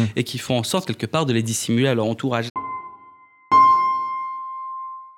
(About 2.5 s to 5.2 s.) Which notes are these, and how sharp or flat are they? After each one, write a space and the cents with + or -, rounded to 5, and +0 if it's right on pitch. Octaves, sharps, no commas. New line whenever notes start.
C6 -25
C6 +5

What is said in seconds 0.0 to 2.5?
et qui font en sorte quelque part de les dissimuler à leur entourage.